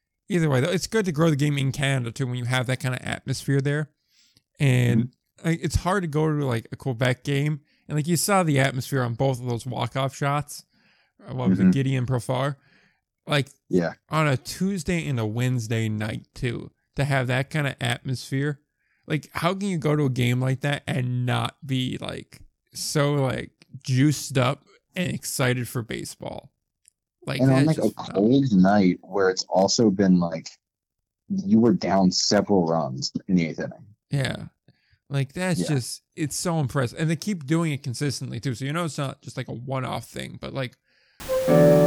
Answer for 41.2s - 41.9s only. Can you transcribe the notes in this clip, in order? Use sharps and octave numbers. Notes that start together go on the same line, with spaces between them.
C5
E2 D3 F#3 D5